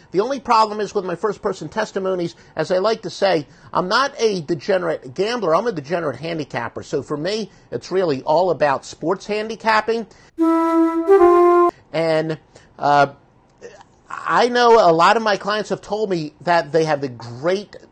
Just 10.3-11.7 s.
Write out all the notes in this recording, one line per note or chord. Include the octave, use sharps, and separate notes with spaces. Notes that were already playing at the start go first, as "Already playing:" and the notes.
E4
G4
F4